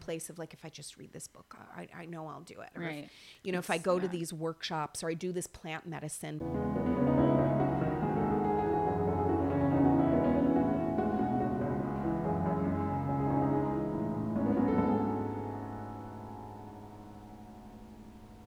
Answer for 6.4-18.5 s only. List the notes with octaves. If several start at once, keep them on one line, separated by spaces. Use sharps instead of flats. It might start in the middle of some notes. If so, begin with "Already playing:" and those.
Already playing: E2 C#3 E3 B3
G#3
F#3 B3
B3
C#3 C#4
D#4
C#2 E4
C#2
F#3 F#4
D#3
G#2 G#4
A4
G#2
G#4
G#3 G#4
G#4
E3
F#4
F#2 F#4
G#4
F#2 A4
G#4
E3 F#4
C#4
C#3 C#4
C#4
E2 D#4
F#4
E2
E4
G#3 B3
C#4
E3 C#4
E4
A2 F#4
A2
G#3 F#4
B2 F#4
C#2 F#4
C#2
G#3
E3
F#2 G#4
F#2
G#3
C#3
C#2
G#4
D#4
C#2 C#4
D#4
G#3
E3
A2
A2
G#2 C#4
B3
F#3 C#4
A4
G#2 A4
G#4